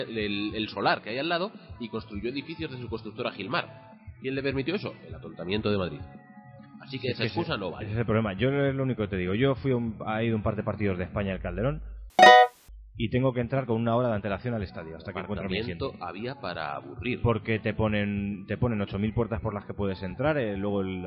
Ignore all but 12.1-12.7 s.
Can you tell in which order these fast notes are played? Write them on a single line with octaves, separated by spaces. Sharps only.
F#5 D#5 B4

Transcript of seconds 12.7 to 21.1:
y tengo que entrar con una hora de antelación al estadio hasta que encuentre mi asiento. Había para aburrir. Porque te ponen te ponen 8.000 puertas por las que puedes entrar, eh, luego el